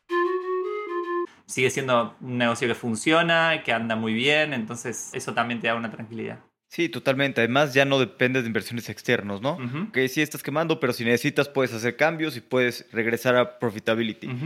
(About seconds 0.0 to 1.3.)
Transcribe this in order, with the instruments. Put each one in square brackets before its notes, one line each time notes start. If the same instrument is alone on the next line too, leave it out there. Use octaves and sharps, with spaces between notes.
[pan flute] F4
F#4
F#4
G#4
F4
F4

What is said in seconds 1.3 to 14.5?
sigue siendo un negocio que funciona, que anda muy bien, entonces eso también te da una tranquilidad. Sí, totalmente. Además, ya no dependes de inversiones externos, ¿no? Que sí estás quemando, pero si necesitas puedes hacer cambios y puedes regresar a profitability.